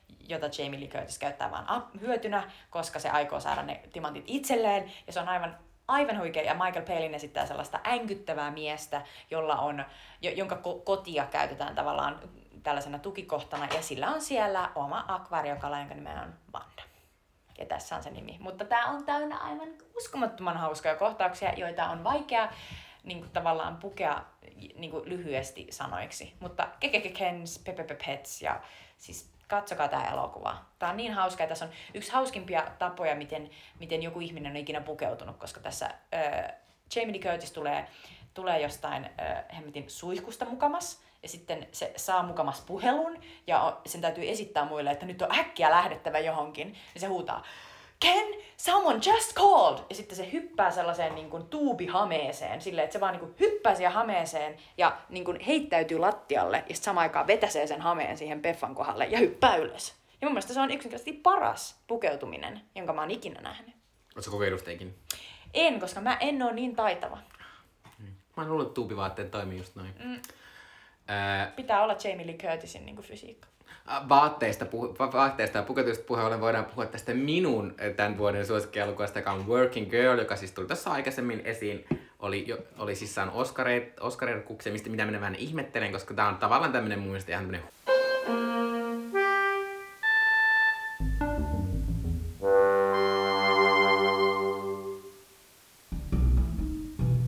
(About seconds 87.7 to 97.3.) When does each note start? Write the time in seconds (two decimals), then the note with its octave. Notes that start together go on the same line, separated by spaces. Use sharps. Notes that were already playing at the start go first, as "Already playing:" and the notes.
87.88 C5
88.27 A#3
89.13 G4
90.03 A5
91.00 G#1
91.21 D4
91.38 D2
91.53 F#2
91.73 G#1
91.88 A1
92.04 E2
92.42 G2 B4
92.94 G4 C6
95.92 D3
96.12 B1
96.37 E3
96.58 D#4
96.99 B2 E3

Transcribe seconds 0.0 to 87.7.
jota Jamie Lee Curtis käyttää vain hyötynä, koska se aikoo saada ne timantit itselleen. Ja se on aivan aivan huikea, ja Michael Palin esittää sellaista änkyttävää miestä, jolla on, jo, jonka ko- kotia käytetään tavallaan tällaisena tukikohtana, ja sillä on siellä oma akvaariokala, jonka nimen on Vanda. Ja tässä on se nimi. Mutta tämä on täynnä aivan uskomattoman hauskoja kohtauksia, joita on vaikea niin kuin, tavallaan pukea niin kuin, lyhyesti sanoiksi. Mutta Kekekekens, Pepe Pets ja siis katsokaa tämä elokuva. Tämä on niin hauska ja tässä on yksi hauskimpia tapoja, miten, miten joku ihminen on ikinä pukeutunut, koska tässä äh, Jamie Lee Curtis tulee, tulee jostain äh, hemmetin suihkusta mukamas ja sitten se saa mukamas puhelun ja sen täytyy esittää muille, että nyt on äkkiä lähdettävä johonkin. Ja se huutaa, Ken, someone just called! Ja sitten se hyppää sellaiseen niin kuin tuubihameeseen, silleen, että se vaan niin kuin hyppää siihen hameeseen ja niin kuin heittäytyy lattialle ja samaan aikaan vetäsee sen hameen siihen Peffan kohdalle ja hyppää ylös. Ja mun mielestä se on yksinkertaisesti paras pukeutuminen, jonka mä oon ikinä nähnyt. Oletko kokeillut teikin? En, koska mä en oo niin taitava. Mä luullut, että tuubivaatteet toimii just noin. Mm. Öö, Pitää olla Jamie Lee Curtisin niin fysiikka. vaatteista, puhu, va- vaatteista ja pukeutumisesta puheen ollen voidaan puhua tästä minun tämän vuoden suosikkielokuvasta, joka on Working Girl, joka siis tuli tässä aikaisemmin esiin. Oli, jo, oli siis saanut Oscareita mistä mitä minä vähän ihmettelen, koska tämä on tavallaan tämmöinen mun mielestä ihan tämmöinen